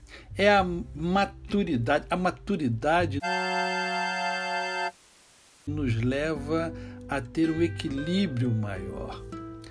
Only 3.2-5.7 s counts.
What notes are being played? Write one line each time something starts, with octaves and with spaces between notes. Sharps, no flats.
F#3 F5 A5 G6